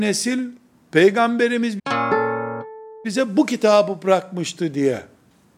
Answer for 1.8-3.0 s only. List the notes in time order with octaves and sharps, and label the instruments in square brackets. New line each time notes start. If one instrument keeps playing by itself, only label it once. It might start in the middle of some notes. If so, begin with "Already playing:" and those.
[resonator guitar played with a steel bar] A#2 C#4
[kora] A4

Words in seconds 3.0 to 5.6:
bize bu kitabı bırakmıştı diye